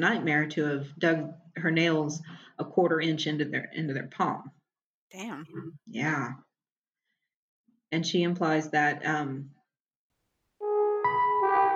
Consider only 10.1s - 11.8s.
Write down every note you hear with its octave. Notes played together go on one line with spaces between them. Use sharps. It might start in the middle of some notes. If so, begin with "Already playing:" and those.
G#4
B5
G4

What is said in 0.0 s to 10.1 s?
nightmare to have dug her nails a quarter inch into their into their palm. Damn. Yeah. And she implies that um,